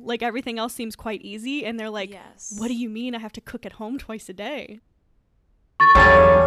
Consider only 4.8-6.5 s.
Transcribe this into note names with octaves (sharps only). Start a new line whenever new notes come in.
C#6 A6
E2 F#3 G3 D4 A4 F5 G#5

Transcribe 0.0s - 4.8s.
Like everything else seems quite easy and they're like, Yes. what do you mean I have to cook at home twice a day?